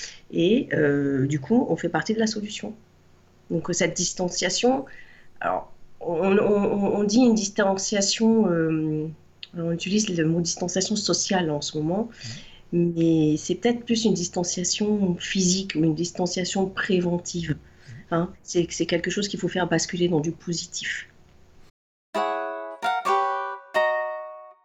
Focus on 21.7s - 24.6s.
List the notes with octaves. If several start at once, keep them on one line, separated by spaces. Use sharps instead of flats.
E4 G#4 C#5 F#5
A#4 F5 F#5
G4 B4 C#5 D6
F#4 D#5 A#5